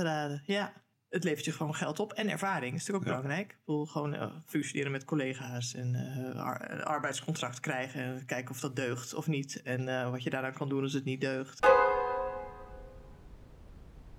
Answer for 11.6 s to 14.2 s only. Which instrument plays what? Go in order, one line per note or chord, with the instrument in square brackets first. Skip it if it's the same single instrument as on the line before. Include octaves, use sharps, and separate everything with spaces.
[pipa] B3 G#4 B4 C5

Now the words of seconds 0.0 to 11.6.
raden. Ja, het levert je gewoon geld op en ervaring. Is natuurlijk ook Ja. belangrijk. Ik bedoel, gewoon eh, functioneren met collega's en eh, ar- een arbeidscontract krijgen. En kijken of dat deugt of niet. En eh, wat je daaraan kan doen als het niet deugt.